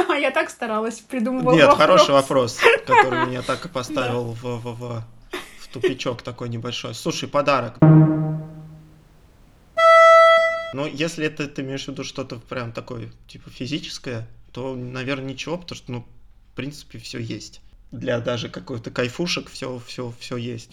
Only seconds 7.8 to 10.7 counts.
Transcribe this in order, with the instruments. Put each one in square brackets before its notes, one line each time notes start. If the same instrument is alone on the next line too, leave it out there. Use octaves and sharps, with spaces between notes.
[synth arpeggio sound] D#3
[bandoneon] E5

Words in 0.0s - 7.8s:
Я так старалась, придумывала Нет, хороший вопрос, который меня так и поставил в тупичок такой небольшой. Слушай, подарок.